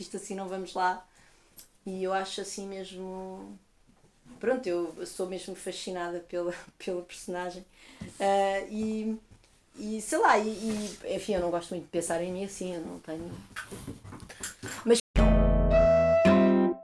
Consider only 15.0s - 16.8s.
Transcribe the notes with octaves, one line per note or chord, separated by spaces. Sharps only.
F#1 E2 A3 D#5
E5
G3 C4 D#4 F4